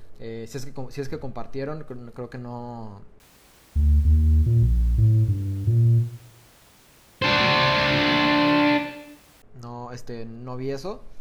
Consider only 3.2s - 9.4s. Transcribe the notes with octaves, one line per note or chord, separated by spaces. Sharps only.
D2
D#2
A#2
A#1
A2
G2
A#2
D4 C5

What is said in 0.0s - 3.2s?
Eh, si, es que, si es que compartieron, creo que no,